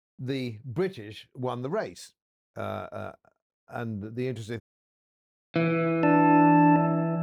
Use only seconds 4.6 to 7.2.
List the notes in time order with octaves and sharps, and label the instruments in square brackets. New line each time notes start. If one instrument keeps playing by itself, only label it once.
[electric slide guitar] E3
[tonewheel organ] D4 A5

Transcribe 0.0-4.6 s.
the British won the race. Uh, uh, and the interesting